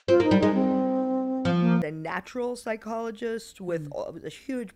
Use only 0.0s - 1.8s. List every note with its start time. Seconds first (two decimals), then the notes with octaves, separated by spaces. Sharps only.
0.08 C4 F4
0.20 A#3
0.24 D#4
0.31 G3
0.39 G#3 D#4
0.54 C4
1.45 F3
1.61 A#3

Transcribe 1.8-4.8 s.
a natural psychologist with Mm. all- a huge